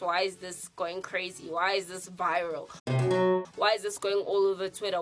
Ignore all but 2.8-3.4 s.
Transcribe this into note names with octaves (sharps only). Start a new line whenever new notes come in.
C3
F#2
F#3